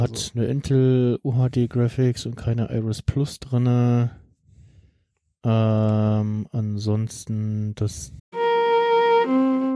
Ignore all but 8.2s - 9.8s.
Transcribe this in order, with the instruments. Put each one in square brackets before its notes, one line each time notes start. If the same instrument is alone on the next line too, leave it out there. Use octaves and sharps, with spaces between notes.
[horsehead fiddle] A#4
C4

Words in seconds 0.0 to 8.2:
Ja, hat also- eine Intel UHD Graphics und keine Iris Plus drinne. Ähm, ansonsten das